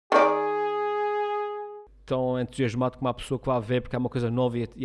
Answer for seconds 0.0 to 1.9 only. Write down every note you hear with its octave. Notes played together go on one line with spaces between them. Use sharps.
D#3 G#4 D5